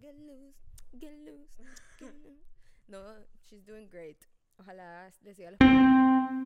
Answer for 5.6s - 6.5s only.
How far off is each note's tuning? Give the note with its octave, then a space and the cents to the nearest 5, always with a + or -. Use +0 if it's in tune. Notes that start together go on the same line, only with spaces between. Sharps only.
C4 +0